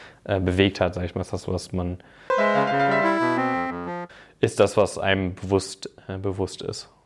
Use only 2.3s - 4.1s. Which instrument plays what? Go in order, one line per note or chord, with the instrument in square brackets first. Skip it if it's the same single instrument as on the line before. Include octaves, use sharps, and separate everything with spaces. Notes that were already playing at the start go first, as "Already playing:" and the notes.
Already playing: [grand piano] B4 C5
[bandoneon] G#3 [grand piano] E5
[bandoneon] C#3 [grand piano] F5
[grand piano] F5
[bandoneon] C#3
[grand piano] F5
[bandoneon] G3 [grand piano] E5
[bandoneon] E4
B2
C4
F2
F2
F3